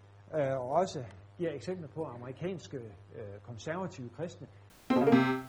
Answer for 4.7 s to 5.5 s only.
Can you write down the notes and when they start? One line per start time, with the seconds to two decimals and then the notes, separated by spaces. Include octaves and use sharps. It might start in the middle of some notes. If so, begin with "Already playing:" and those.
4.90 C4
4.96 B2
5.01 C#3
5.07 A#3
5.12 C3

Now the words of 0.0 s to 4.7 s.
Øh, og også giver eksempler på, at amerikanske øh, konservative kristne,